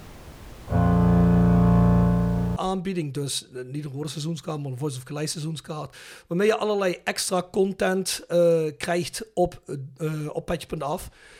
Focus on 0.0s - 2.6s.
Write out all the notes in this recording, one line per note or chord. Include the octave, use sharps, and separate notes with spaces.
A#1 F2